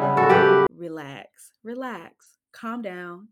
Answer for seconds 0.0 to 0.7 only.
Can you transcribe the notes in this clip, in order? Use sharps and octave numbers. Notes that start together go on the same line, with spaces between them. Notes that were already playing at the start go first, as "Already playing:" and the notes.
Already playing: C#3 G3 B3 E4
F#4 A4
G4 B4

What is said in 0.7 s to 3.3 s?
relax, relax, calm down,